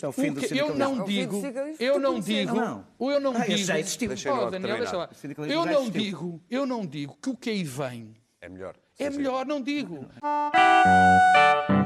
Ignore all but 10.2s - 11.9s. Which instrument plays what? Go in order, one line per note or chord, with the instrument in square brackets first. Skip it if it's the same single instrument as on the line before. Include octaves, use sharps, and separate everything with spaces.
[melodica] D4
[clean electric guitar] E4 G4 [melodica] F#5
[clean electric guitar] F#2
A4 D5
C2 G2 D3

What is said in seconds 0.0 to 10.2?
É o fim do que, eu não digo, eu não digo, eu não ah, digo, já existiu. Oh, Daniel, deixa lá. Eu não digo, eu não digo que o que aí vem é melhor. É melhor, não digo.